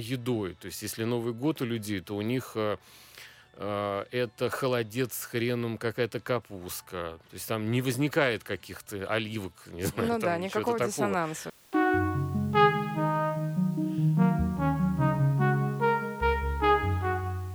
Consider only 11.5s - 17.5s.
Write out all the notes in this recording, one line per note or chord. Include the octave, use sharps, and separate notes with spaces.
D#4 F#4
F#2
C#3
G#3
D#3 G#4
G#3
D#3 D#4
D#3
D#3
F#3
D#4
D#3
F#3 A#3
D#2
D#3 C#4
F#3
C#3 D#4
C#3
G#3 F#4
G#3
G#3 A#4
G#3
C#2 A#4
C#2
D#4 G#4
F#2
F#2 F#4
F#2